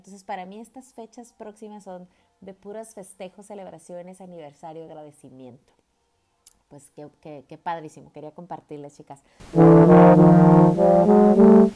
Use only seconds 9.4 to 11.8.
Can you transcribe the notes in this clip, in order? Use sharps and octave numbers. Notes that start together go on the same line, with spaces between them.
D3 E3
D#3 F3
D#3 F3
F3 G3
F#3 G#3
G3 A3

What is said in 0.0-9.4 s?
Entonces para mí estas fechas próximas son de puras festejos, celebraciones, aniversario, agradecimiento pues qué, qué, padrísimo, quería compartirles, chicas.